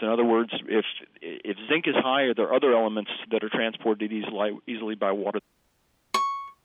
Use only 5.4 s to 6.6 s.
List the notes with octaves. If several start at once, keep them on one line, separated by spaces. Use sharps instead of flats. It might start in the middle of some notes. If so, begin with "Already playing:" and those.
C#6